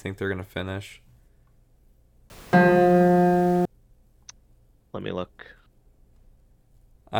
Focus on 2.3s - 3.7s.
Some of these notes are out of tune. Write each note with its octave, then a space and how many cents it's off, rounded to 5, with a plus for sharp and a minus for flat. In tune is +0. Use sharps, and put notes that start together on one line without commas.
F3 +30